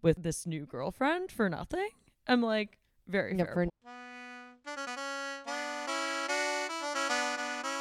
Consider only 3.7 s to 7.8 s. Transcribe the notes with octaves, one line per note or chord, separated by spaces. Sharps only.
B3
D4
C#4
B3
C#4
B3 D4
C#4 E4
D4 F#4
E4
D4
C#4 E4
B3 D4
B3 D4
C#4 E4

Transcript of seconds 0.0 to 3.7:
with this new girlfriend for nothing? I'm like, very yeah, for point.